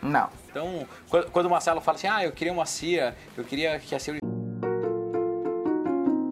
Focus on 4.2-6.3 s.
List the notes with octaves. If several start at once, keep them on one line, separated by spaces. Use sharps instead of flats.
A#1 A#2 F#3
F#4 A#4
F4 A4
F4 A4
F4 A4
D#4 F#4
C#4 F4
C4 D#4